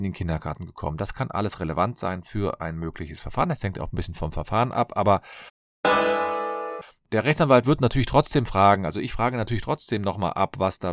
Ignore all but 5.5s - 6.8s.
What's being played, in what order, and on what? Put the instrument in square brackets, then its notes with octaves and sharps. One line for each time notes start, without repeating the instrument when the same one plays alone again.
[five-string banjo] G#3 E4 [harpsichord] D4 A4 B4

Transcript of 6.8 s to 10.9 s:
der Rechtsanwalt wird natürlich trotzdem fragen, also ich frage natürlich trotzdem nochmal ab, was da